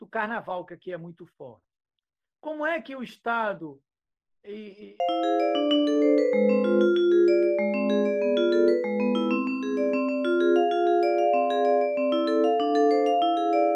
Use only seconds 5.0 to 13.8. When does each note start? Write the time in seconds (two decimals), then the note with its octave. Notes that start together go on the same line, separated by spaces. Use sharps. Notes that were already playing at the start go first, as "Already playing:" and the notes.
Already playing: C5 F5
5.09 E4
5.23 G#4
5.40 D5
5.55 D4
5.71 D4
5.87 A4
6.02 C5
6.18 B4
6.33 G#3
6.49 C4
6.64 F4
6.81 F4
6.96 F4
7.11 G#4
7.28 D5
7.43 D5
7.59 G#3
7.74 C4
7.90 G#4
8.05 D5
8.22 B3
8.37 F4
8.52 A4
8.68 B4
8.84 G#3
9.00 B3
9.15 E4
9.31 C4
9.47 C4
9.63 G#4
9.77 D5
9.93 C4
10.09 C4
10.25 F4
10.40 G#4
10.56 F5
10.71 F4
10.87 G#4
11.03 D5
11.18 F5
11.34 C4
11.50 G#4
11.65 D5
11.81 D5
11.97 C4
12.12 E4
12.27 A4
12.44 F5
12.60 D4
12.75 A4
12.91 C5
13.06 F5
13.22 E4
13.37 G#4
13.53 D5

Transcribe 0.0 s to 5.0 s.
do carnaval, que aqui é muito forte. Como é que o Estado, e,